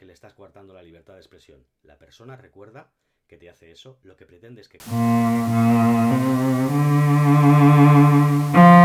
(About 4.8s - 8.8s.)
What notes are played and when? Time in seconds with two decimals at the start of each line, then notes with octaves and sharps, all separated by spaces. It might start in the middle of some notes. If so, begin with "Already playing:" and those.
4.89 A#2
5.50 A#2
6.11 C3
6.72 D3
8.54 F3